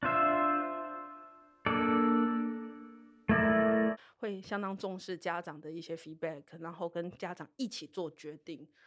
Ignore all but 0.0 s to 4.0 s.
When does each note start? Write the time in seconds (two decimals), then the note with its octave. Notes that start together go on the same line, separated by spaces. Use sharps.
0.03 D4 F4 C5 E5
1.66 A#3 D4 A4 D5
3.29 A3 E4 A#4 D5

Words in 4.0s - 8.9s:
会相当重视家长的一些 feedback，然后跟家长一起做决定。